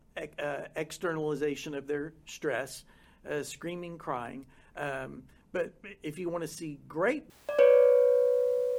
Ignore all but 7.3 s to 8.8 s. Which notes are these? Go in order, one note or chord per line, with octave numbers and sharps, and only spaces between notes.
D5
B4 C#5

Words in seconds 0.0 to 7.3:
externalization of their stress, screaming, crying. Um, but if you want to see great